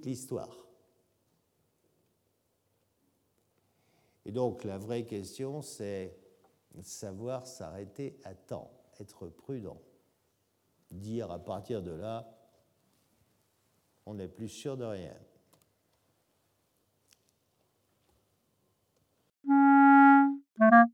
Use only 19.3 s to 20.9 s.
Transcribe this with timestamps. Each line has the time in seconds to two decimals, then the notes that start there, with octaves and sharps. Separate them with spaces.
19.46 C#4
20.60 A3
20.71 A#3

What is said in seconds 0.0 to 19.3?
l'histoire. Et donc la vraie question, c'est savoir s'arrêter à temps, être prudent. Dire à partir de là, on n'est plus sûr de rien.